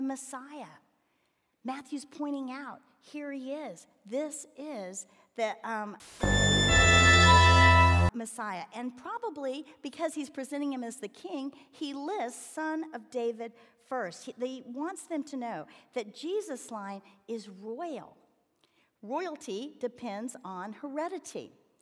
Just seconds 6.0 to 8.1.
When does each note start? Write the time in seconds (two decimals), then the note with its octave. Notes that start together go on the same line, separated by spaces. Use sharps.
6.23 G1 A6
6.70 F2 E5
7.27 B5